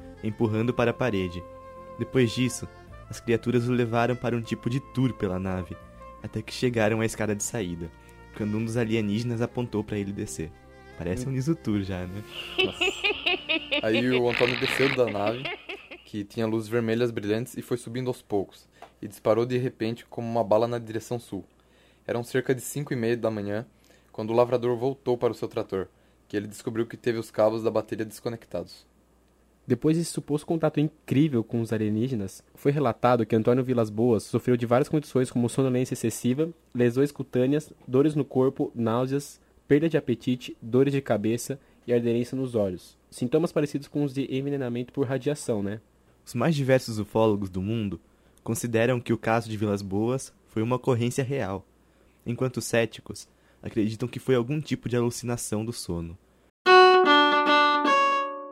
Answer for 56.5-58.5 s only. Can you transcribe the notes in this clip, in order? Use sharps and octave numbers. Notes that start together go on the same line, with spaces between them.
F#4
D4
D4
C#5